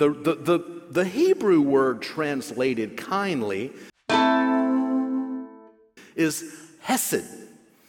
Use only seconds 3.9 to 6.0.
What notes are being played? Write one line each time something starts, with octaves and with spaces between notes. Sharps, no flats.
A3 C4 E4 A4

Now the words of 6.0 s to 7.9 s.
is hesed.